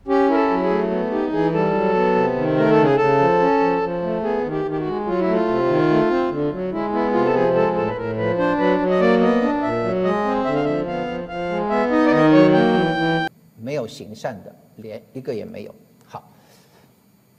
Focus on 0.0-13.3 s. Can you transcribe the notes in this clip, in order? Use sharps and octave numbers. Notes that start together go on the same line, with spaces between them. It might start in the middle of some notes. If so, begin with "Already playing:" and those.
C#4 G4
E4 A#4
A4
F#3
G#4
A3
B3
D#4 G4
E3 G#4
G3 A4
F#3
B3
C3
D#3
A3 A#4
A4
C#3
G#4
C#3 A4
F3
C#4
F3
F3
A3
B3 G#4
D#3
G4
D#3
G4
F#4
G#3
F#3 F4
E4
A3
F4
C3
D#3
A3
C4
D3
F#3
G#3 E4
B3 E4
C3 F4
A4
F3 G#4
G#3 A4
A2 A4
B4
A2 A#4
F3 B4
D4 C5
F#3 B4
F#3
D#5
A#3 D5
B3 D#5
D4
A#2 E5
F#3
G#3 D#5
C4
D3 E5
F5
F3 E5
B3 F5
F3
F3 F5
G#3
B3 E5
D#4 D#5
D5
D#3 D#5
F#3 C#5
A#3 G5
E3
E3